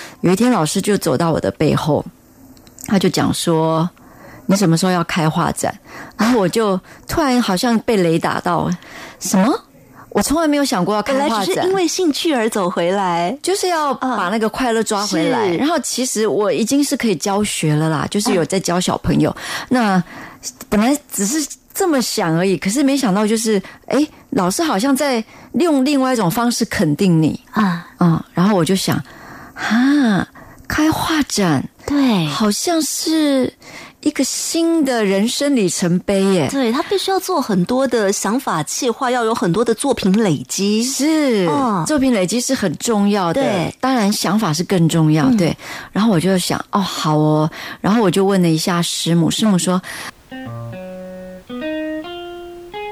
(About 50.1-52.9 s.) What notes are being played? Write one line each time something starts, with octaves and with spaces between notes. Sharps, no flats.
C4
A#2
F#3
B3
D#4
F4
G#4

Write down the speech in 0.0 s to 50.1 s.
有一天老师就走到我的背后，他就讲说：“你什么时候要开画展？”然后我就突然好像被雷打到，什么？我从来没有想过要开画展，只是因为兴趣而走回来。就是要把那个快乐抓回来。是然后其实我已经是可以教学了啦，就是有在教小朋友。那本来只是这么想而已，可是没想到就是，哎，老师好像在用另外一种方式肯定你，啊，嗯，然后我就想，哈，开画展对好像是一个新的人生里程碑耶。对，他必须要做很多的想法计划，要有很多的作品累积。是，哦作品累积是很重要的，对当然想法是更重要，嗯对。然后我就想，哦，好哦，然后我就问了一下师母，师母说，